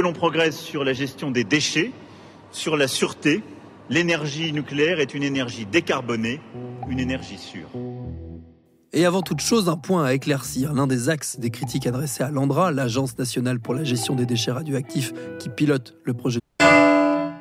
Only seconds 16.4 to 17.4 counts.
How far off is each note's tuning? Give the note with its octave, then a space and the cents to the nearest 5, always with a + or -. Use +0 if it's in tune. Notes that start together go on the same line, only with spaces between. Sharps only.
E3 +20 D4 +0 D#5 +0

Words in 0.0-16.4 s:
l'on progresse sur la gestion des déchets, sur la sûreté, l'énergie nucléaire est une énergie décarbonée, une énergie sûre. Et avant toute chose, un point à éclaircir. L'un des axes des critiques adressées à l'ANDRA, l'Agence nationale pour la gestion des déchets radioactifs qui pilote le projet